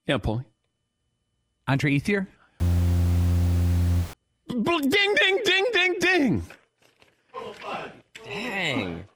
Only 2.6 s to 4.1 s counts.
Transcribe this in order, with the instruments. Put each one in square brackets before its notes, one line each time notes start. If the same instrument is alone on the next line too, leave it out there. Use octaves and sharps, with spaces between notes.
[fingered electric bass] F2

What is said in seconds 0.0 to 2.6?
Yeah, Paul. Andre Ethier.